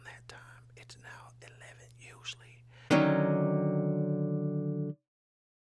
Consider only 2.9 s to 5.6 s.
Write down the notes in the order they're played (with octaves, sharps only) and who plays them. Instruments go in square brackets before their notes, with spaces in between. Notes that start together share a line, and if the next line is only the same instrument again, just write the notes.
[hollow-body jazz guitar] D3 D#3 F#3 C#4 D#4